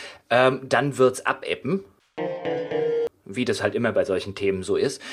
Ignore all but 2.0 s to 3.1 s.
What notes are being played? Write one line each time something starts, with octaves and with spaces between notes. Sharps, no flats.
D#3 F3 C5
D3 E3 B4
D3 E3 A#4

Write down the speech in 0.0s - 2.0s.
Ähm, dann wird's abebben